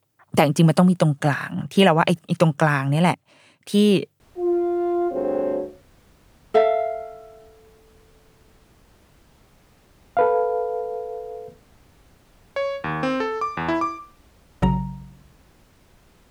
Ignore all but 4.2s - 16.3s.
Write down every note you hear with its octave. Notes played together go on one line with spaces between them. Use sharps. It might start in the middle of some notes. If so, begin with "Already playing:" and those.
F4
D2 G2 C4 F#4 G#4 C#5
A4 E5 F5
A4 B4 F5
C#5
D#2
C4
A4
D6
E2
E4
D6
A#1 C#3 F#3 A#5